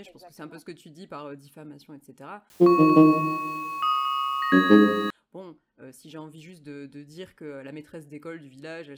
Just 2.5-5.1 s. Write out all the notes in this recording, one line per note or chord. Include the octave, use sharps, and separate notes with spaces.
F3
C#6
D#3
C#6
D#3
D#6
D#6
A#6
F#2 G#6
G#2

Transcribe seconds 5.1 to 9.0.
Bon, euh, si j'ai envie juste de, dire que la maîtresse d'école du village, elle